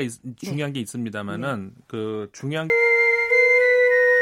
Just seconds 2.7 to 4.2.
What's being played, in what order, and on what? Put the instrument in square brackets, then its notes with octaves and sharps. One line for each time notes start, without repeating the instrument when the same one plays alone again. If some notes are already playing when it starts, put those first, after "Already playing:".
Already playing: [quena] A#4 [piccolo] C7
[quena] B4 [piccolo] C7
[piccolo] B6
A#6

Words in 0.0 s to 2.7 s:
있- 중요한 게 있습니다만은 네. 그 중요한